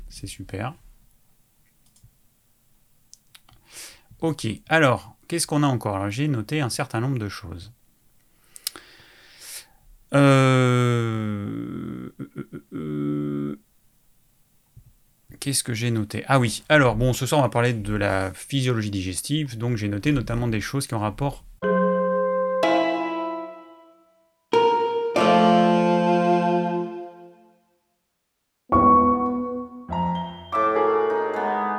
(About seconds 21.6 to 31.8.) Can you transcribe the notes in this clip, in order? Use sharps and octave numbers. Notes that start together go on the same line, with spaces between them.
F#3 G#4 C5
E4 F4 E5 G#5
A#4
F3 A3 F4 D5
B3 C#6
F2 E5 A#5
G7
A2 E5 D6
F#4 G#4 A#4
D#4
G#3 B3